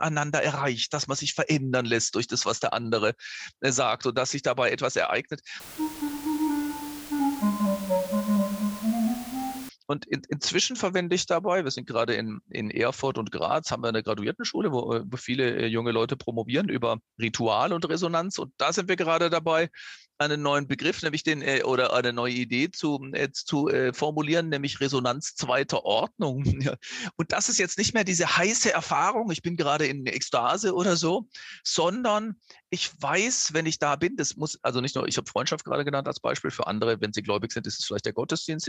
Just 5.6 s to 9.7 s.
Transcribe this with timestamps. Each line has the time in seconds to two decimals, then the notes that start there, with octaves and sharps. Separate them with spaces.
5.79 D#4
6.01 D4
6.25 D#4
6.33 D4
6.39 D#4
6.49 D4
7.11 D4
7.20 C#4
7.42 G#3
7.60 G#3
7.66 G3
7.89 F#3
8.12 G#3
8.27 G#3
8.37 G3
8.61 G#3
8.83 A3
8.92 A#3
8.99 A3
9.07 B3
9.30 C4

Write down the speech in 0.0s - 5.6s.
einander erreicht, dass man sich verändern lässt durch das, was der andere äh, sagt und dass sich dabei etwas ereignet.